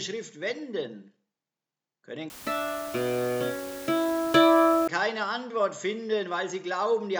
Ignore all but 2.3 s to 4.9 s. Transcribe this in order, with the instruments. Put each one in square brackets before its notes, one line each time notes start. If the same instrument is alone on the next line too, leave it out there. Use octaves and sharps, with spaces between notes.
[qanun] D4 E5
B2
C#4
E4
E4 D5